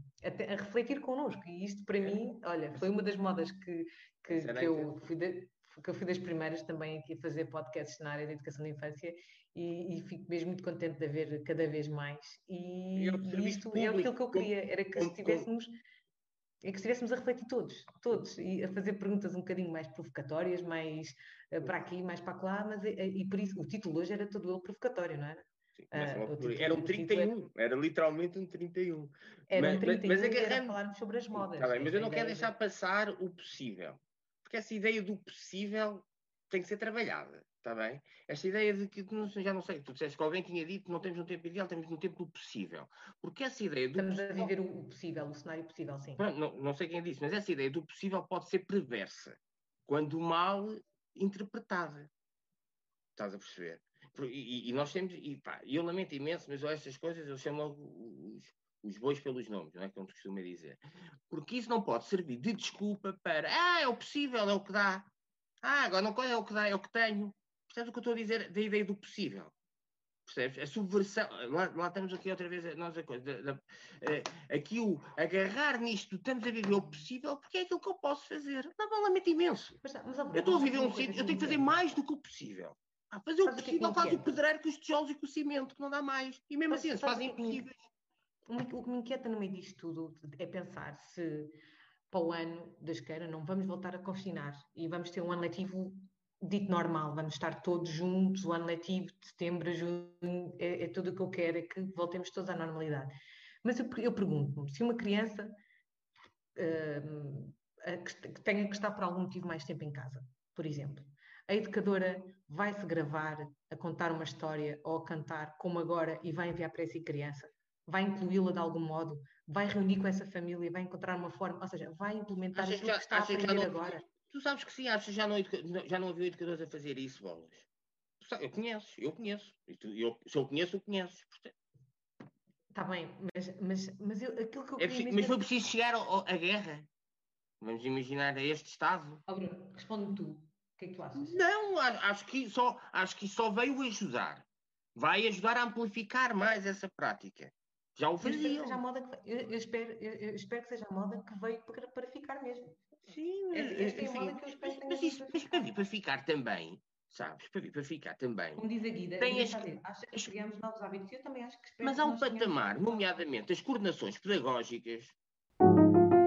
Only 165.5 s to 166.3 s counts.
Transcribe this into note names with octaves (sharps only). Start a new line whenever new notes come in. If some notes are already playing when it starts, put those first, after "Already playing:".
G#2 F3 F#4
D#4
F4
F4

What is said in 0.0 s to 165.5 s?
a, a refletir connosco, e isto para mim, olha, foi uma das modas que, que, que eu fui. De, porque eu fui das primeiras também aqui a fazer podcasts na área da educação da infância e, e fico mesmo muito contente de haver cada vez mais. E, e isto é aquilo que eu queria, era que estivéssemos é que estivéssemos a refletir todos, todos, e a fazer perguntas um bocadinho mais provocatórias, mais uh, para aqui, mais para lá, mas uh, e por isso o título hoje era todo ele provocatório, não era? Sim, título, era um 31, era... era... literalmente um 31. Era mas, um 31 mas, mas agarrando... falarmos sobre as modas. Tá bem, mas eu não quero deixar passar o possível porque essa ideia do possível tem que ser trabalhada, está bem? Esta ideia de que, já não sei, tu disseste que alguém tinha dito não temos um tempo ideal, temos um tempo do possível. Porque essa ideia do Estamos possível, a viver o possível, o cenário possível, sim. Não, não sei quem disse, mas essa ideia do possível pode ser perversa, quando mal interpretada. Estás a perceber? E, e, nós temos, e pá, eu lamento imenso, mas estas coisas eu chamo logo os, os bois pelos nomes, não é como se costuma dizer. Porque isso não pode servir de desculpa para, ah, é o possível, é o que dá. Ah, agora não é o que dá, é o que tenho. Percebes o que eu estou a dizer da ideia do possível? Percebes? A subversão, lá, lá estamos aqui outra vez, nós a coisa, da, da, uh, aqui o agarrar nisto, estamos a viver o possível, porque é aquilo que eu posso fazer. Dá lamento imenso. Mas, mas, eu estou a viver um sítio, eu tenho que fazer mais do que o possível. Ah, fazer o possível faz o pedreiro com os tijolos e com o cimento, que não dá mais. E mesmo assim, eles fazem impossíveis o que me inquieta no meio disto tudo é pensar se para o ano da esquerda não vamos voltar a confinar e vamos ter um ano letivo dito normal, vamos estar todos juntos, o ano letivo de setembro a junho, é, é tudo o que eu quero, é que voltemos todos à normalidade. Mas eu, eu pergunto-me, se uma criança uh, que tenha que estar por algum motivo mais tempo em casa, por exemplo, a educadora vai se gravar a contar uma história ou a cantar como agora e vai enviar para essa criança vai incluí-la de algum modo, vai reunir com essa família, vai encontrar uma forma, ou seja, vai implementar aquilo já, que está a aprender não, agora. Tu sabes que sim, acho que já não, já não havia educadores a fazer isso, bolas. Eu conheço, eu conheço. Eu, se eu conheço, eu conheço. Está bem, mas, mas, mas eu, aquilo que eu é preciso, Mas foi preciso chegar à guerra. Vamos imaginar a este estado. Oh, Bruno, responde-me tu. O que é que tu achas? Não, acho que só, acho que só veio ajudar. Vai ajudar a amplificar mais essa prática. Já o faziam. Eu, moda que, eu, eu, espero, eu, eu, espero que seja a moda que veio para, para ficar mesmo. Sim, mas, esta é a moda que eu espero mas, mas, isso, mas para vir para ficar também, sabes? Para vir para ficar também. Como diz a Guida, tem as, dizer, acha que as, criamos novos hábitos. Eu também acho que espero Mas há um patamar, nomeadamente as coordenações pedagógicas,